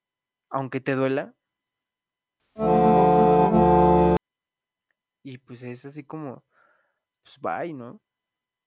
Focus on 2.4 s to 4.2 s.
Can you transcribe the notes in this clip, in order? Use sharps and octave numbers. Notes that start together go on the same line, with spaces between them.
D2 D3 F3 A3
A3
A3
G3
A3
A3
G3
D2 D3 F3 A3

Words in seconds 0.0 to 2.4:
Aunque te duela.